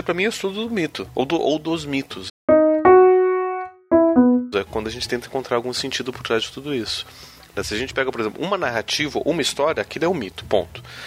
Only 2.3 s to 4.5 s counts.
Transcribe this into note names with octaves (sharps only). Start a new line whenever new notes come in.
D#4
F#4
E4
B3